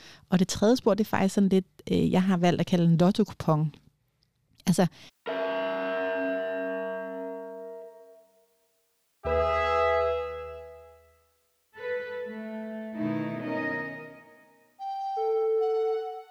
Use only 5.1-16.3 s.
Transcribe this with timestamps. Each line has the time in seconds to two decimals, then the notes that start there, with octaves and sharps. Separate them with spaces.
5.27 A#4 E5
9.25 D#2 G#4 B4 E5 E7
11.75 A4 B4
12.24 A3
12.94 B2 D#3 A3 D#4 E4
13.43 C#4 A#4 D#5
14.79 G5
15.16 A4
15.60 F#5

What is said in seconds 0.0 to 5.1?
Og det tredje spor, det er faktisk sådan lidt, øh, jeg har valgt at kalde en lotto-kupon. Altså,